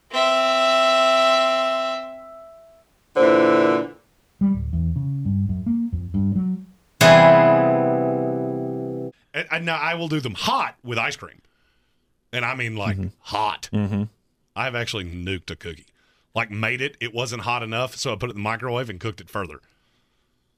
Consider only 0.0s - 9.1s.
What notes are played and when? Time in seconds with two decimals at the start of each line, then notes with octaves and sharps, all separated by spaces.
0.11 C4 E5
3.17 A#2 D3 E3 C5
4.41 G3
4.54 D1
4.73 E2
4.96 C#3
5.25 G2
5.49 F#2
5.66 A#3
5.93 F2
6.14 G2
6.35 F#3
7.01 C3 E3 G3 B3 G#4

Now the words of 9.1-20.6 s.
and, and I will do them hot with ice cream, and I mean like hot. Mm-hmm. I've actually nuked a cookie, like made it. It wasn't hot enough, so I put it in the microwave and cooked it further.